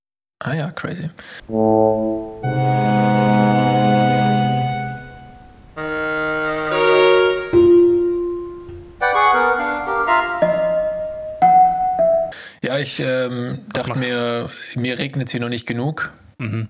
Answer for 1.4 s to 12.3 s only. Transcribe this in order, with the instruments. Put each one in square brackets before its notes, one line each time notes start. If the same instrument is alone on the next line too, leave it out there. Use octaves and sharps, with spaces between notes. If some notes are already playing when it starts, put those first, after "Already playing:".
[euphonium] A2
[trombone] G#2 [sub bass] C3 [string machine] G#3 B3 [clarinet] F#5
[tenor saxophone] D#3
[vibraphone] F#4 [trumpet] A#4 [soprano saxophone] C#5
[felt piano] F4
[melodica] B4 D5 F#5 G5
G#4 F#5 C#6
B3 A#4
D4 F5
G4 A#4
F4 E5 F5 A#5
[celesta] D#5
F#5
E5